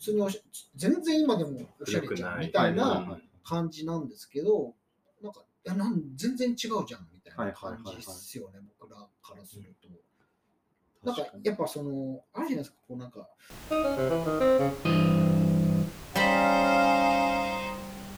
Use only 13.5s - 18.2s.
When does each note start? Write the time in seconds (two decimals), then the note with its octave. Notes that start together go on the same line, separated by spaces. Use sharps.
13.71 D#4
13.84 C#4
13.97 C3
14.09 E3
14.25 D#3
14.40 C4
14.59 C#3
14.85 G2 E3 C5 D#5
16.15 G3 C#4 D#4 C5 F5 B5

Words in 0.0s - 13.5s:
通におし全然今でもおしゃれじゃんみたいなはい感じなんですけど、やなん全然違うじゃんみたいな感じですよね、僕らからすると。なんか、やっぱその、あるじゃないですか、こうなんか、